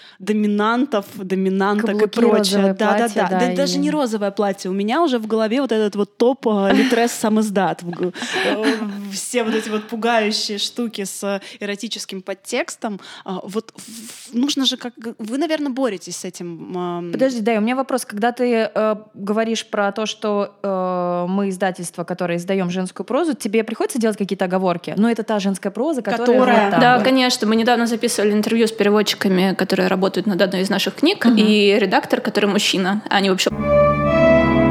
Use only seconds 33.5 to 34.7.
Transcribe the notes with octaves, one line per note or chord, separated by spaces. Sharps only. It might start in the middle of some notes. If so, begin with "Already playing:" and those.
Already playing: D2 D3 G#3
D5
D2 C#3 G#3 B3 E4 E5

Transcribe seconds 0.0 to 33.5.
доминантов, доминанток Каблуки, и прочее. Да, платье, да, да, да. да и... Даже не розовое платье. У меня уже в голове вот этот вот топ э, Литрес сам издат. Э, все вот эти вот пугающие штуки с эротическим подтекстом текстом, а, вот нужно же как... Вы, наверное, боретесь с этим. Подожди, да, у меня вопрос. Когда ты э, говоришь про то, что э, мы издательство, которое издаем женскую прозу, тебе приходится делать какие-то оговорки? Но это та женская проза, которая... которая... Вот да, конечно. Мы недавно записывали интервью с переводчиками, которые работают над одной из наших книг, угу. и редактор, который мужчина. Они вообще